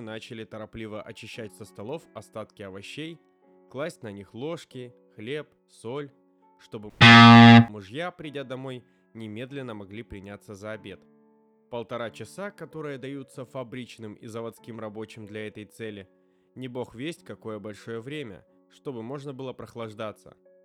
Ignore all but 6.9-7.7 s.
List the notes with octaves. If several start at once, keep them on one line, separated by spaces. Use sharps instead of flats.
A#2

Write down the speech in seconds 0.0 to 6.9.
начали торопливо очищать со столов остатки овощей, класть на них ложки, хлеб, соль, чтобы